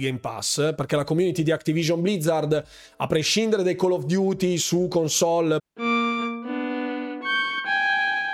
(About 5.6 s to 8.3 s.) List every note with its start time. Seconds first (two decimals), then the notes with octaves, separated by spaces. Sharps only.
5.79 A#3 D6
6.44 B3 D4
7.23 C#6 G6
7.66 G5 G#5